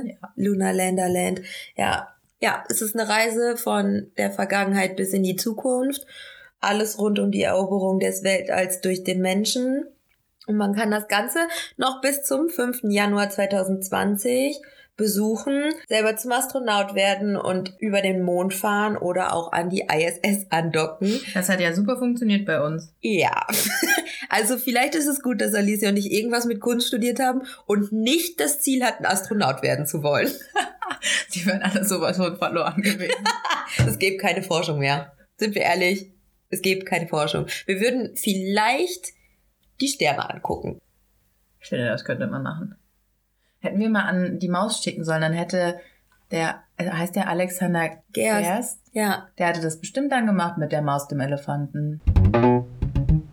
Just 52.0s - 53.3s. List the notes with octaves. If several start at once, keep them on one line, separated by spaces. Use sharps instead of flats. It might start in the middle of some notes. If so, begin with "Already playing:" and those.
F2
F#2
G#2
A#2
B2
C#3
C#3
D#3